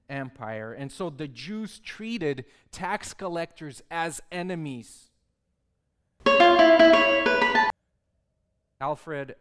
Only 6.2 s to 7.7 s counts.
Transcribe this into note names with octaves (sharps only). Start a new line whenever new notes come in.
C#5
F4
E4
E4
C#5
B4
B5
A5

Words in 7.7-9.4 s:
Alfred